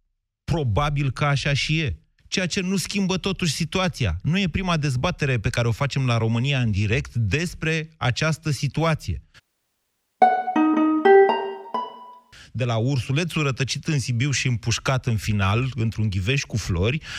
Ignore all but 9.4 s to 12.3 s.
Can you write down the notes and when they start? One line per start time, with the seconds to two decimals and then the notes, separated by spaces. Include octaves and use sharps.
10.22 F#5
10.56 D#4
10.77 D#4
11.05 G4
11.29 A#5
11.74 B5